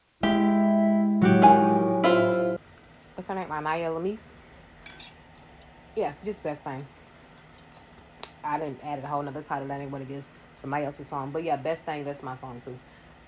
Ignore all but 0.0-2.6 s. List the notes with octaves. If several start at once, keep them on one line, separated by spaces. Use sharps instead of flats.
G#3 E4 G4
A2 F#3 F#4 G4
D#3 G#5
E4 F4 C5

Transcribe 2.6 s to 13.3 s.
what's her name? My Naya Lamise yeah, just best thing. I didn't add a whole nother title. That ain't what it is. Somebody else's song. But yeah, best thing. That's my song too.